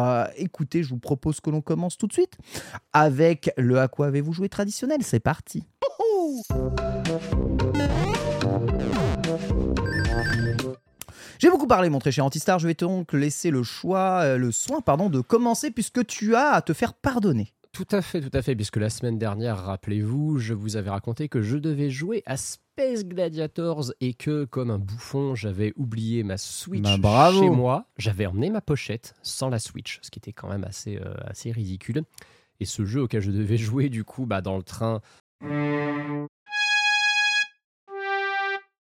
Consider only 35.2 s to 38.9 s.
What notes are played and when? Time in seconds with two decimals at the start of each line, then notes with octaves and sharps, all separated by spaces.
35.45 D3
36.49 G#5
37.90 G4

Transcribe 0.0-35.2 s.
Euh, écoutez, je vous propose que l'on commence tout de suite avec le à quoi avez-vous joué traditionnel? C'est parti. J'ai beaucoup parlé, mon très cher Antistar. Je vais donc laisser le choix, euh, le soin, pardon, de commencer puisque tu as à te faire pardonner. Tout à fait, tout à fait, puisque la semaine dernière, rappelez-vous, je vous avais raconté que je devais jouer à Space Gladiators et que, comme un bouffon, j'avais oublié ma Switch bah, chez moi. J'avais emmené ma pochette sans la Switch, ce qui était quand même assez, euh, assez ridicule. Et ce jeu auquel je devais jouer, du coup, bah, dans le train,